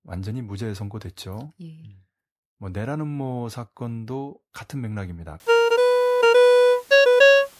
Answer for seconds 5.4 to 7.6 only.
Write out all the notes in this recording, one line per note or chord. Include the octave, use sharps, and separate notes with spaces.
A#4
A#4
B4
A#4
B4
C#5
B4
C#5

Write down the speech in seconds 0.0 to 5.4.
완전히 무죄 선고됐죠. 예. 뭐 내라는 뭐 사건도 같은 맥락입니다.